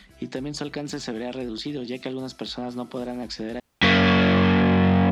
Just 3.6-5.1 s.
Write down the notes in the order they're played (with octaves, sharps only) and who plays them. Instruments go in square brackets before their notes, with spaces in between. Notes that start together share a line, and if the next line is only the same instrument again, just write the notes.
[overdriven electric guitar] F#2 A#3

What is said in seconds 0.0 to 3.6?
y también su alcance se verá reducido ya que algunas personas no podrán acceder a